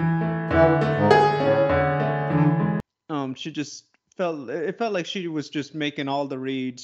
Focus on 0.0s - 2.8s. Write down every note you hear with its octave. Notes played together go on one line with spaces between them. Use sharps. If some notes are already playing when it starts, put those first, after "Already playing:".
Already playing: E3 E4
A3
D3 E3
A3
G#2
G#4
A2 C#4
D3
A3
D3 E3
G#3